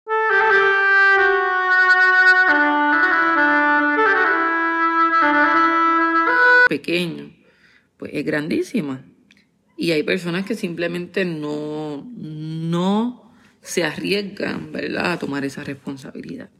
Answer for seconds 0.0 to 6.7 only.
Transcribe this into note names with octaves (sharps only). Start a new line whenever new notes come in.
A4
G4
A4
G4
F#4
D4
E4
F#4
E4
D4
D4
A4
G4
F#4
E4
E4
D4
D4
E4
E4
E4
E4
B4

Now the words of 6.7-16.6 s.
pequeño, pues es grandísima. Y hay personas que simplemente no, no se arriesgan, ¿verdad?, a tomar esa responsabilidad,